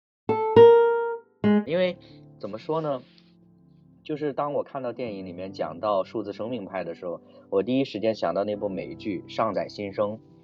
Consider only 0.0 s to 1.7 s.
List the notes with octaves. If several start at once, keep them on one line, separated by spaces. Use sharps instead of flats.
A4
A#4
G#3